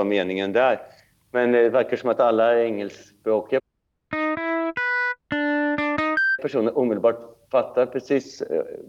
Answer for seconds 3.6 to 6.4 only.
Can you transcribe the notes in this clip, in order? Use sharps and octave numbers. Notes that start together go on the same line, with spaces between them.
D#4
E4
B4
D4
D4
D#4
G6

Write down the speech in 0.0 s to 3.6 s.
meningen där. Men det verkar som att alla engelskspråkiga